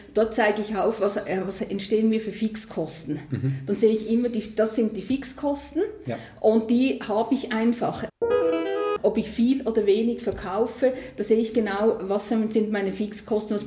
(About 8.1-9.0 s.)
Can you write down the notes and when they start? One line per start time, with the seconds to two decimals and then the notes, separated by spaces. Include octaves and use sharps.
8.22 A#4
8.30 G#4 B4
8.42 E4
8.52 E4
8.65 G4
8.76 G#4